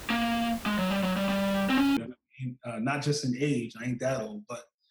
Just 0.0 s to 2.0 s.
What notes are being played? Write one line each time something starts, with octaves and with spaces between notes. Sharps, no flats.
A#3
G#3
F#3
G3
F#3
G3
G3
C4
C#4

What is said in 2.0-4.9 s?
know I mean? Uh, not just in age. I ain't that old, but